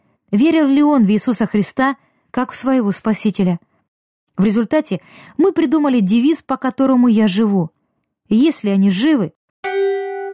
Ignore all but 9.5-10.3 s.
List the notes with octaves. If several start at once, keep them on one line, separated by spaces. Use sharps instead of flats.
G4 F#5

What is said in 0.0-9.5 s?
Верил ли он в Иисуса Христа как в своего Спасителя. В результате мы придумали девиз, по которому я живу. Если они живы,